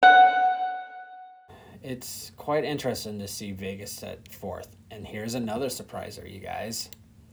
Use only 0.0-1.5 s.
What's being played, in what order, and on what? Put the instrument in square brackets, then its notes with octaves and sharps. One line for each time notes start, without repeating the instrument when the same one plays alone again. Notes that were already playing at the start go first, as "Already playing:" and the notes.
[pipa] F#5